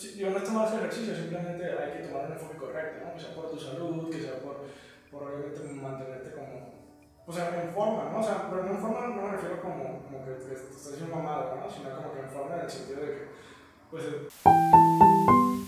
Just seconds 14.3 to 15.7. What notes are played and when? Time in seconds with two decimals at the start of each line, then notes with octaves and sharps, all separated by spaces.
14.45 E3 G5
14.73 E3 A5
15.00 G3 A5
15.28 B3 C6